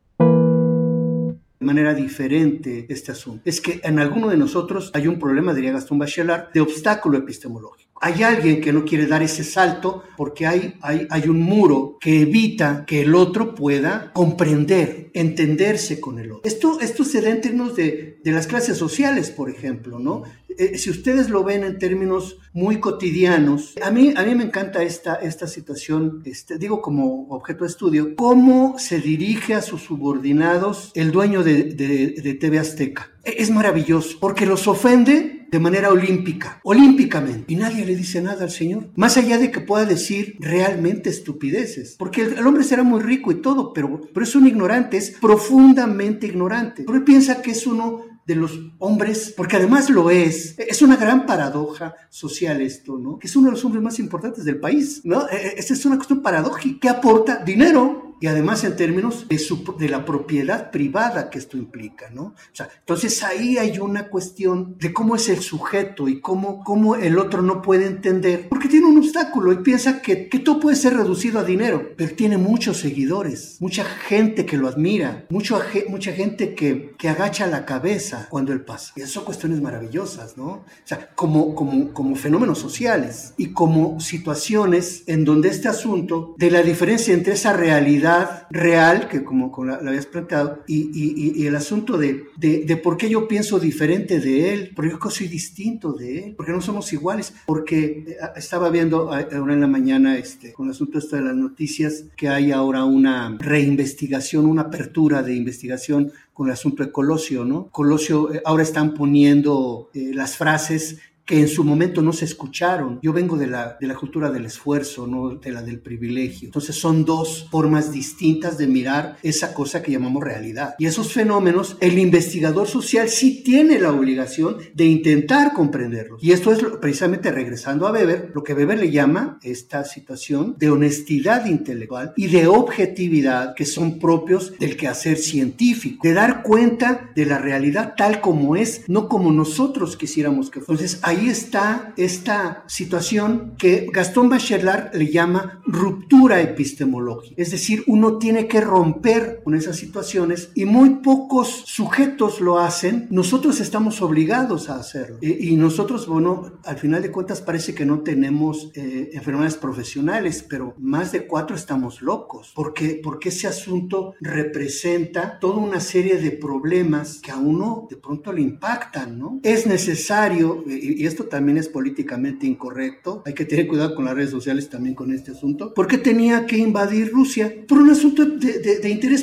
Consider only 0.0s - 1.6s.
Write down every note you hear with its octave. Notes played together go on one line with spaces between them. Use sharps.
E3 A#3 B4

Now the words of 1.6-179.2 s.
manera diferente este asunto? Es que en alguno de nosotros hay un problema, diría Gastón Bachelard, de obstáculo epistemológico. Hay alguien que no quiere dar ese salto porque hay, hay, hay un muro que evita que el otro pueda comprender, entenderse con el otro. Esto, esto se da en términos de, de las clases sociales, por ejemplo, ¿no? Eh, si ustedes lo ven en términos muy cotidianos, a mí, a mí me encanta esta, esta situación, este, digo como objeto de estudio, cómo se dirige a sus subordinados el dueño de, de, de TV Azteca. E, es maravilloso, porque los ofende de manera olímpica, olímpicamente. Y nadie le dice nada al Señor. Más allá de que pueda decir realmente estupideces. Porque el, hombre será muy rico y todo, pero, pero es un ignorante, es profundamente ignorante. Pero piensa que es uno de los hombres, porque además lo es. Es una gran paradoja social esto, ¿no? Que es uno de los hombres más importantes del país, ¿no? E, e, esta es una cuestión paradójica que aporta dinero, y además en términos de, su, de la propiedad privada que esto implica, ¿no? O sea, entonces ahí hay una cuestión de cómo es el sujeto y cómo, cómo el otro no puede entender, porque tiene un obstáculo y piensa que, que todo puede ser reducido a dinero, pero tiene muchos seguidores, mucha gente que lo admira, mucho, mucha gente que, que agacha la cabeza cuando él pasa. Y esas son cuestiones maravillosas, ¿no? O sea, como, como, como fenómenos sociales y como situaciones en donde este asunto de la diferencia entre esa realidad real, que como, como la, habías planteado, y, el asunto de, de, por qué yo pienso diferente de él, porque yo soy distinto de él, porque no somos iguales, porque eh, estaba viendo ahora en la mañana este, con el asunto esto de las noticias que hay ahora una reinvestigación, una apertura de investigación con el asunto de Colosio, ¿no? Colosio, eh, ahora están poniendo eh, las frases que en su momento no se escucharon. Yo vengo de la, de la cultura del esfuerzo, no de la del privilegio. Entonces son dos formas distintas de mirar esa cosa que llamamos realidad. Y esos fenómenos, el investigador social sí tiene la obligación de intentar comprenderlos. Y esto es precisamente regresando a Weber, lo que Weber le llama esta situación de honestidad intelectual y de objetividad que son propios del quehacer científico, de dar cuenta de la realidad tal como es, no como nosotros quisiéramos que fuera. Entonces, ahí está esta situación que Gastón Bachelard le llama ruptura epistemológica. Es decir, uno tiene que romper con esas situaciones y muy pocos sujetos lo hacen. Nosotros estamos obligados a hacerlo. Y, nosotros, bueno, al final de cuentas parece que no tenemos eh, enfermedades profesionales, pero más de cuatro estamos locos. Porque, porque ese asunto representa toda una serie de problemas que a uno de pronto le impactan, ¿no? Es necesario, y esto también es políticamente incorrecto, hay que tener cuidado con las redes sociales también con este asunto, porque tenía que invadir Rusia por un asunto de, interés